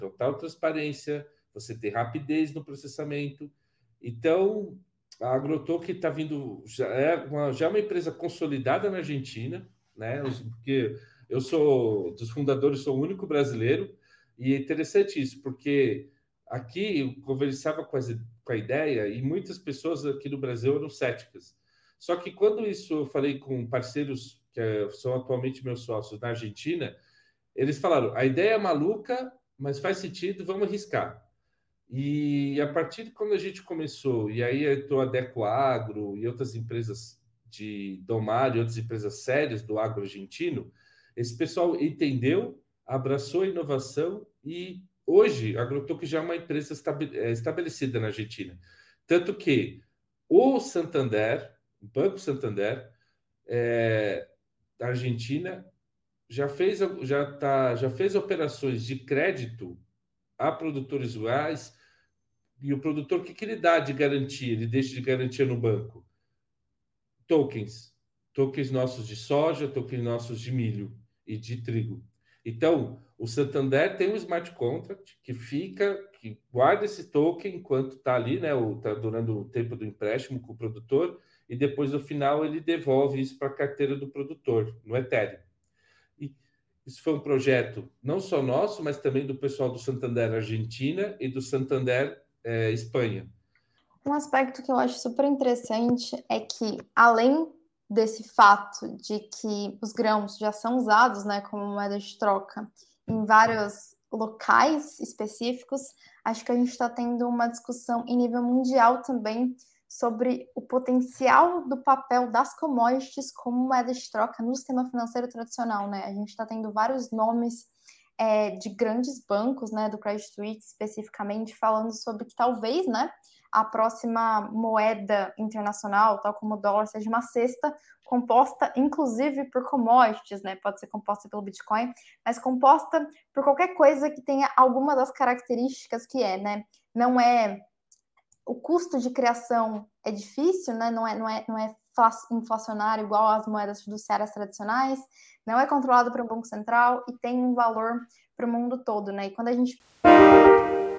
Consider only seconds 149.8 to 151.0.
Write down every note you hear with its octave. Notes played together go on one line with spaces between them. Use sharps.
G3 A#3 D#4 F4
G4
G4 A#4
G4 A#4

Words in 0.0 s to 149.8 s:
total transparência, você tem rapidez no processamento. Então, a AgroToken está vindo, já é, uma, já é uma empresa consolidada na Argentina, né? Porque eu sou dos fundadores, sou o único brasileiro, e é interessante isso, porque aqui eu conversava com, com a ideia e muitas pessoas aqui no Brasil eram céticas. Só que quando isso eu falei com parceiros que é, são atualmente meus sócios na Argentina, eles falaram: a ideia é maluca, mas faz sentido, vamos arriscar. E a partir de quando a gente começou, e aí entrou a Deco Agro e outras empresas de Domar e outras empresas sérias do agro argentino, esse pessoal entendeu, abraçou a inovação e hoje a Agrotoque já é uma empresa é, estabelecida na Argentina. Tanto que o Santander, o Banco Santander, é, da Argentina, já fez, já, tá, já fez operações de crédito a produtores rurais e o produtor, o que, que ele dá de garantia? Ele deixa de garantia no banco? Tokens. Tokens nossos de soja, tokens nossos de milho e de trigo. Então, o Santander tem um smart contract que fica, que guarda esse token enquanto está ali, né? Está durando o tempo do empréstimo com o produtor, e depois no final ele devolve isso para a carteira do produtor, no Ethereum. E isso foi um projeto não só nosso, mas também do pessoal do Santander Argentina e do Santander é, Espanha. Um aspecto que eu acho super interessante é que, além desse fato de que os grãos já são usados né, como moeda de troca em vários locais específicos, acho que a gente está tendo uma discussão em nível mundial também sobre o potencial do papel das commodities como moeda de troca no sistema financeiro tradicional. Né? A gente está tendo vários nomes é, de grandes bancos, né, do Credit Suisse especificamente, falando sobre que talvez, né, a próxima moeda internacional, tal como o dólar, seja uma cesta composta, inclusive, por commodities, né, pode ser composta pelo Bitcoin, mas composta por qualquer coisa que tenha alguma das características que é, né, não é o custo de criação é difícil, né? Não é, não é, não é inflacionário igual às moedas fiduciárias tradicionais, não é controlado por um banco central e tem um valor para o mundo todo, né? E quando a gente